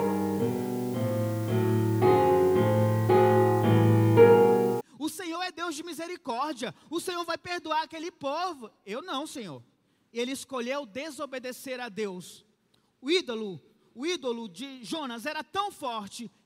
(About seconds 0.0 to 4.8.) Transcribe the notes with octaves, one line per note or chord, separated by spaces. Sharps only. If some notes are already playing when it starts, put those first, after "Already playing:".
Already playing: G2 D#3 G3 G#4 A#4
B2 G3
A2 F3
A2 F#3
F#2 D3 F3 F#4 G#4
A2 F3
A2 F3 F#4 G#4
A2 E3 G3
B2 G3 G#4 A#4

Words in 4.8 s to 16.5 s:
O Senhor é Deus de misericórdia, o Senhor vai perdoar aquele povo. Eu não, Senhor. Ele escolheu desobedecer a Deus. O ídolo, o ídolo de Jonas era tão forte